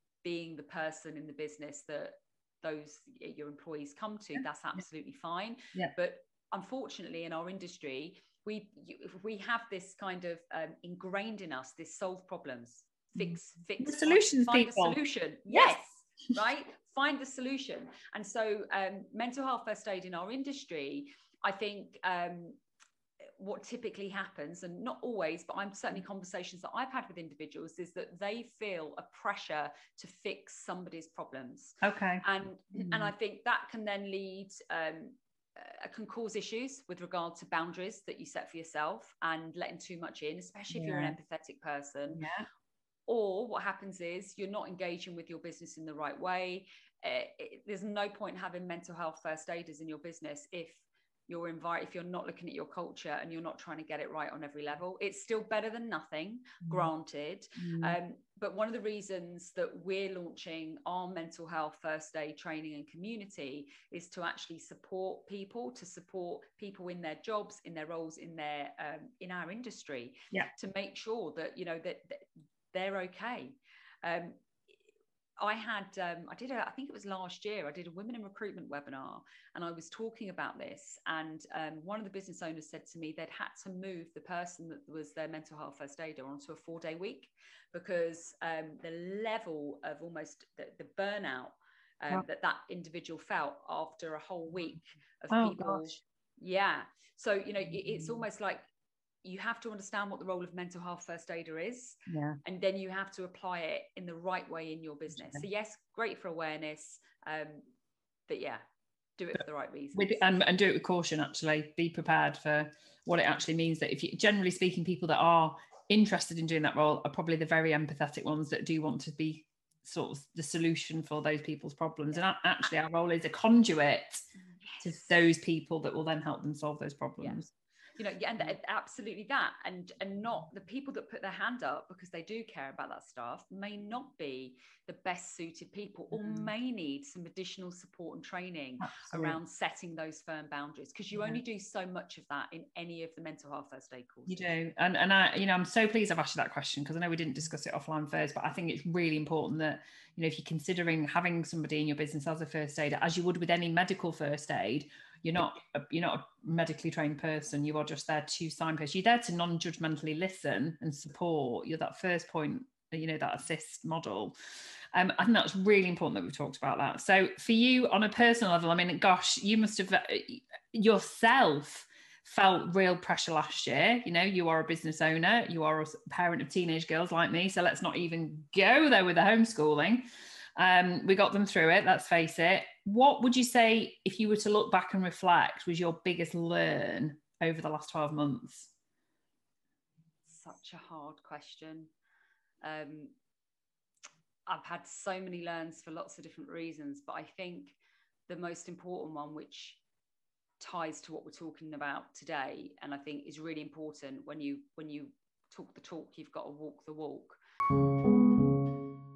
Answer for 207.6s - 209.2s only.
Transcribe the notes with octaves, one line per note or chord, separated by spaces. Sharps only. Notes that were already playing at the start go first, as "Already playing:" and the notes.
Already playing: C#6
C#3
G#3 B3
C#3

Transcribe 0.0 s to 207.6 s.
being the person in the business that those your employees come to yeah. that's absolutely fine. Yeah. but unfortunately in our industry we we have this kind of um, ingrained in us this solve problems fix fix the solutions find, find the solution. Yes, yes. right? Find the solution. And so um, mental health first aid in our industry i think um, what typically happens and not always but i'm certainly conversations that i've had with individuals is that they feel a pressure to fix somebody's problems. Okay. And mm. and i think that can then lead um, uh, can cause issues with regard to boundaries that you set for yourself and letting too much in, especially if yeah. you're an empathetic person, yeah. Or what happens is you're not engaging with your business in the right way. Uh, it, there's no point having mental health first aiders in your business if you're invite if you're not looking at your culture and you're not trying to get it right on every level it's still better than nothing mm. granted mm. Um, but one of the reasons that we're launching our mental health first aid training and community is to actually support people to support people in their jobs in their roles in their um, in our industry yeah. to make sure that you know that, that they're okay. Um, I had, um, I did, a, I think it was last year, I did a women in recruitment webinar and I was talking about this. And um, one of the business owners said to me they'd had to move the person that was their mental health first aider onto a four day week because um, the level of almost the, the burnout um, wow. that that individual felt after a whole week of oh, people. Gosh. Yeah. So, you know, it, it's almost like you have to understand what the role of mental health first aider is yeah. and then you have to apply it in the right way in your business. So yes great for awareness um, but yeah do it for the right reasons. With, and, and do it with caution actually. Be prepared for what it actually means that if you generally speaking people that are interested in doing that role are probably the very empathetic ones that do want to be sort of the solution for those people's problems. Yeah. and actually our role is a conduit yes. to those people that will then help them solve those problems you know and absolutely that and and not the people that put their hand up because they do care about that stuff may not be the best suited people or mm. may need some additional support and training absolutely. around setting those firm boundaries because you yeah. only do so much of that in any of the mental health first aid courses you do and and i you know i'm so pleased i've asked you that question because i know we didn't discuss it offline first but i think it's really important that you know if you're considering having somebody in your business as a first aider as you would with any medical first aid you're not a, you're not a medically trained person you are just there to signpost you're there to non-judgmentally listen and support you're that first point you know that assist model um, I think that's really important that we've talked about that. So for you on a personal level, I mean, gosh, you must have uh, yourself felt real pressure last year. You know, you are a business owner, you are a parent of teenage girls like me. So let's not even go there with the homeschooling. Um, we got them through it, let's face it. What would you say, if you were to look back and reflect, was your biggest learn over the last 12 months? Such a hard question. Um, I've had so many learns for lots of different reasons, but I think the most important one, which ties to what we're talking about today, and I think is really important when you when you talk the talk, you've got to walk the walk.